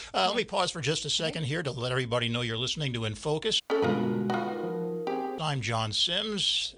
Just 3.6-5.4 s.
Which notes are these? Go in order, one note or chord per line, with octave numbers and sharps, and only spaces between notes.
C#4 A4 A5
G2 B2 D3 G#3 F4 F#4 A#4 B4
F4 F#4 B4
D#4 A#4
F3
C4 G4 G#4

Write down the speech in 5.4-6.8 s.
I'm John Sims.